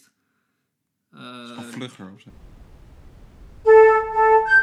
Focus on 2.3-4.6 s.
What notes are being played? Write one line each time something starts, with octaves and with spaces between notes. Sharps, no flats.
A4
A4
G6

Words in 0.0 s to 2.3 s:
eh, Het is gewoon vlugger of zo.